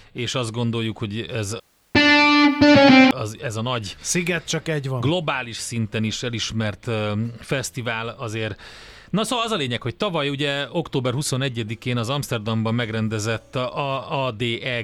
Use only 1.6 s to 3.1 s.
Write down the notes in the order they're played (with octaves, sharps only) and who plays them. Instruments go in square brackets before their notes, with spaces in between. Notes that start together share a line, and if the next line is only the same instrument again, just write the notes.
[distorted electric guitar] D4
D4
C#4
C4